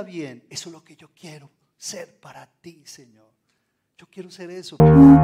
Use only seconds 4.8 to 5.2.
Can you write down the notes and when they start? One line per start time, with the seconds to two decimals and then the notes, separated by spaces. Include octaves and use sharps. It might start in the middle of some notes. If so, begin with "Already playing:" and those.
Already playing: D#2 D#3
4.94 C#4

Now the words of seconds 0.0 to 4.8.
bien, eso es lo que yo quiero ser para ti, Señor. Yo quiero ser eso